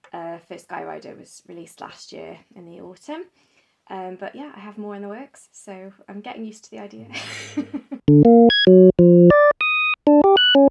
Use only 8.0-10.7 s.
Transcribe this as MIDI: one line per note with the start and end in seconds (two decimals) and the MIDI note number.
8.08 8.23 50
8.25 8.49 58
8.50 8.65 92
8.67 8.90 54
8.99 9.30 53
9.30 9.51 74
9.61 9.94 87
10.07 10.21 62
10.24 10.36 67
10.37 10.54 90
10.55 10.68 61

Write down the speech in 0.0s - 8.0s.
uh, First Skyrider was released last year in the autumn. Um, but yeah, I have more in the works, so I'm getting used to the idea.